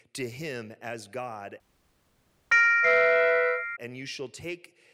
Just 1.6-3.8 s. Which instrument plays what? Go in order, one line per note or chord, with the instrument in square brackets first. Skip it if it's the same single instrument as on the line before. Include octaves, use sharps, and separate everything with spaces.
[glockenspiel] F6 A#6 D7
[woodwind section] B4 E5 [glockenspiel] C7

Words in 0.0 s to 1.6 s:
to him as God.